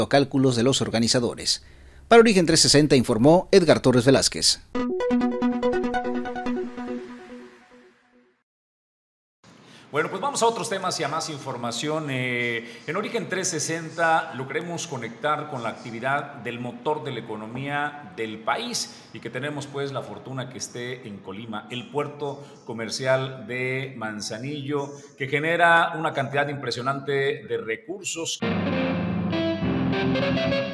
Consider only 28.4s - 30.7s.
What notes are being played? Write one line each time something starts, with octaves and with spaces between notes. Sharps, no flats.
G2 F3 G#3 A#3
C#4
C4
E4
F2 C3 G3
G4
C5
C#5
E5
C#5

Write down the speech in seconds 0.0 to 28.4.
a cálculos de los organizadores. Para Origen 360 informó Edgar Torres Velázquez. Bueno, pues vamos a otros temas y a más información. Eh, en Origen 360 lo queremos conectar con la actividad del motor de la economía del país y que tenemos pues la fortuna que esté en Colima, el puerto comercial de Manzanillo, que genera una cantidad impresionante de recursos